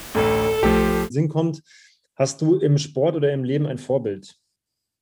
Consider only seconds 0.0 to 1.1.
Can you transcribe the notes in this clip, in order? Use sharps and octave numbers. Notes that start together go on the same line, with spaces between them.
A1 D2 A4
B1 F3 A3 G4